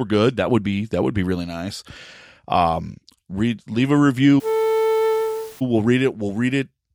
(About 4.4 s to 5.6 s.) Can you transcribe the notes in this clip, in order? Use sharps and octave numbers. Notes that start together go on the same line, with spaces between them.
A4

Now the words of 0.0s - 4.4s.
we're good. That would be, that would be really nice. Um, read, leave a review.